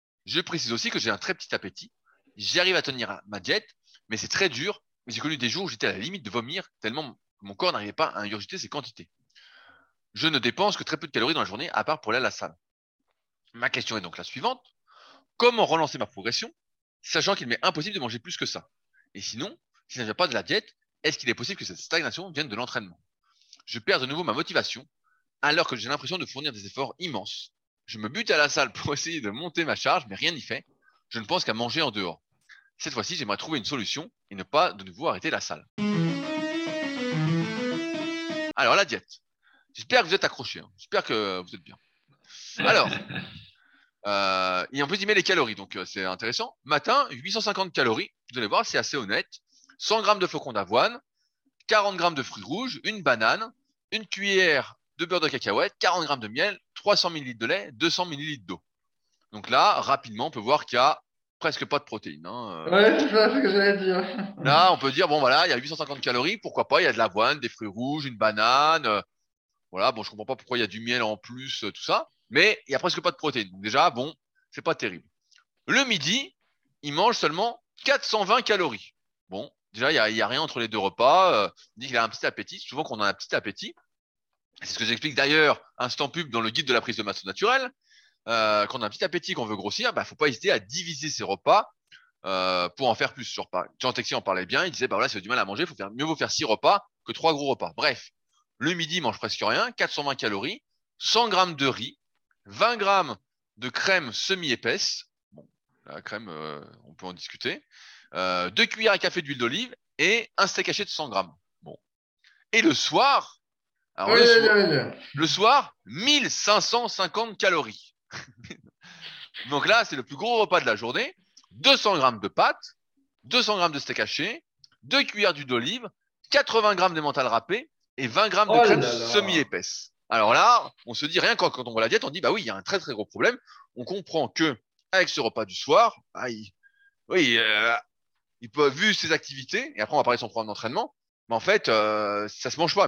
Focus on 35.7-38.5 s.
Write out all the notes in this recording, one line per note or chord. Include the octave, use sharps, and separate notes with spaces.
G#3
E3
C#4
D#4
D#4
E4
D#4
C#4
B3
D#3
E3
A3
B3
E4
D#4
E4
D#4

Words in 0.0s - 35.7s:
Je précise aussi que j'ai un très petit appétit. J'arrive à tenir ma diète, mais c'est très dur. J'ai connu des jours où j'étais à la limite de vomir tellement mon corps n'arrivait pas à ingurgiter ces quantités. Je ne dépense que très peu de calories dans la journée, à part pour aller à la salle. Ma question est donc la suivante. Comment relancer ma progression, sachant qu'il m'est impossible de manger plus que ça Et sinon, si ça ne vient pas de la diète, est-ce qu'il est possible que cette stagnation vienne de l'entraînement? Je perds de nouveau ma motivation, alors que j'ai l'impression de fournir des efforts immenses. Je me bute à la salle pour essayer de monter ma charge, mais rien n'y fait. Je ne pense qu'à manger en dehors. Cette fois-ci, j'aimerais trouver une solution et ne pas de nouveau arrêter la salle.